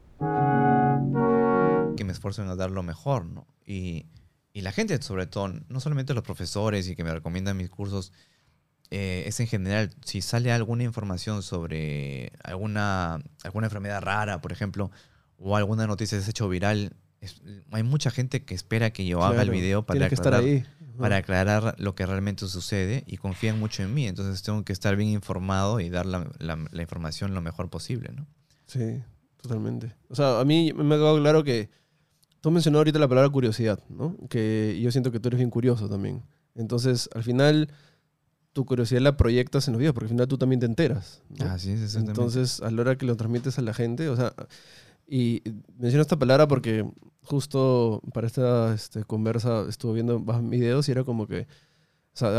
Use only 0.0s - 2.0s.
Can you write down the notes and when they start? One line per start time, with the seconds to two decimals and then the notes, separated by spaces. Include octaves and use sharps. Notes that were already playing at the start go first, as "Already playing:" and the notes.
0.21 D#3 C#4 G#4 F#5
0.37 C#3
0.52 A#2
0.68 A#2
0.83 C#3
1.00 F#3
1.15 A#3 C#4 F#4 A#4
1.27 A#3
1.50 F#3
1.61 D#3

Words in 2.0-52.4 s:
que me esfuerzo en dar lo mejor, ¿no? Y, y la gente, sobre todo, no solamente los profesores y que me recomiendan mis cursos, eh, es en general, si sale alguna información sobre alguna, alguna enfermedad rara, por ejemplo, o alguna noticia que se ha hecho viral, es- hay mucha gente que espera que yo haga el video para Tienes que estar aclarar, ahí. para aclarar lo que realmente sucede y confían mucho en mí. Entonces tengo que estar bien informado y dar la, la- la información lo mejor posible, ¿no? Sí, totalmente. O sea, a mí me ha quedado claro que tú has mencionado ahorita la palabra curiosidad, ¿no? Que yo siento que tú eres bien curioso también. Entonces, al final, tu curiosidad la proyectas en los videos, porque al final tú también te enteras. ¿no? Así es, exactamente. Entonces, a la hora que lo transmites a la gente, o sea, y menciono esta palabra porque justo para esta este, conversa estuve viendo más videos y era como que, o sea,